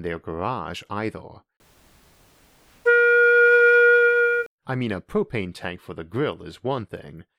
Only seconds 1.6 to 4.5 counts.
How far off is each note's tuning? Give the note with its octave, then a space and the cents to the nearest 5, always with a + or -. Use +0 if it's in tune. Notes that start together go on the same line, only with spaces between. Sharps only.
A#4 +40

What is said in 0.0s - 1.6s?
their garage either.